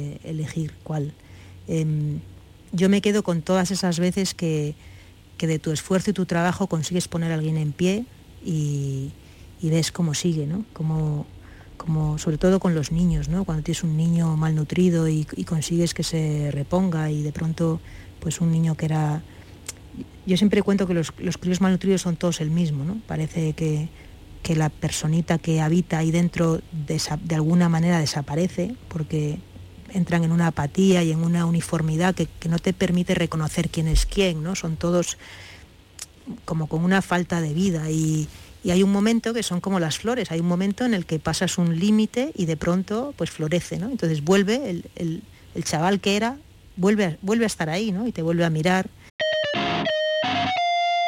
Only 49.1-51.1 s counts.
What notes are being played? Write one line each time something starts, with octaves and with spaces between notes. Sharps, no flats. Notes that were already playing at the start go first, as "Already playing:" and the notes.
D#5
D#5
D5
E3 G#3 C#4 F4
E5
D#5
G2 D3 G3 C4 F#5
F5
F#5
F5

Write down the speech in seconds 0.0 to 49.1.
elegir cuál. Em, yo me quedo con todas esas veces que, que de tu esfuerzo y tu trabajo consigues poner a alguien en pie y, y ves cómo sigue, ¿no? Cómo, como sobre todo con los niños, ¿no? Cuando tienes un niño malnutrido y, y consigues que se reponga y de pronto pues un niño que era yo siempre cuento que los, los críos malnutridos son todos el mismo, ¿no? Parece que, que la personita que habita ahí dentro de, de, alguna manera desaparece porque entran en una apatía y en una uniformidad que, que, no te permite reconocer quién es quién, ¿no? Son todos como con una falta de vida y, y hay un momento que son como las flores, hay un momento en el que pasas un límite y de pronto pues florece, ¿no? Entonces vuelve el, el, chaval que era, vuelve a, vuelve a estar ahí, ¿no? Y te vuelve a mirar